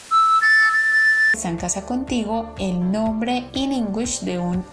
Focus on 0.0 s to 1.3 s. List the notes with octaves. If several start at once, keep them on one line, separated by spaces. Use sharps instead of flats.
E6
A6
A6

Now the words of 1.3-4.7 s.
está en casa contigo el nombre in English de un